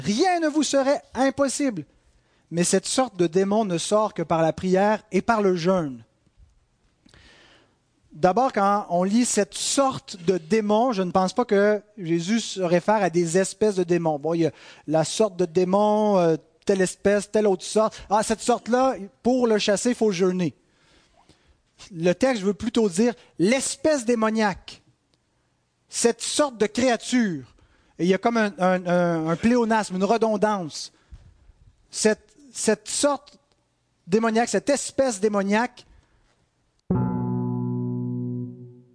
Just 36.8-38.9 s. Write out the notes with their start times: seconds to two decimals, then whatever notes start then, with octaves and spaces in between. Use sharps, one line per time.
36.90 B2 F#3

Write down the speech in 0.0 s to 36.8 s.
Rien ne vous serait impossible. Mais cette sorte de démon ne sort que par la prière et par le jeûne. D'abord, quand on lit cette sorte de démon, je ne pense pas que Jésus se réfère à des espèces de démons. Bon, il y a la sorte de démon, euh, telle espèce, telle autre sorte. Ah, cette sorte-là, pour le chasser, il faut jeûner. Le texte veut plutôt dire l'espèce démoniaque, cette sorte de créature. Et il y a comme un, pléonasme, une redondance. Cette, cette sorte démoniaque, cette espèce démoniaque,